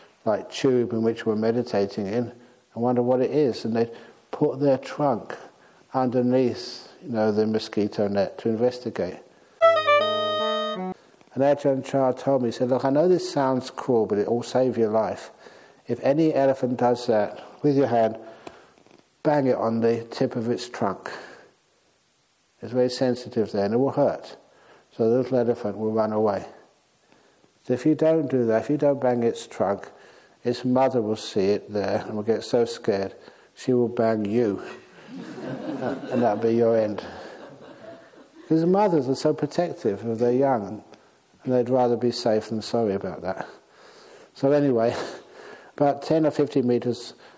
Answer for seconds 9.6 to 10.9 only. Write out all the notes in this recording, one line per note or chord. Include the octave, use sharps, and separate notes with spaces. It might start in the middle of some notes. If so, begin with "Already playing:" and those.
G#2 E5
D#5
D5
A3 D#5
A3
F#3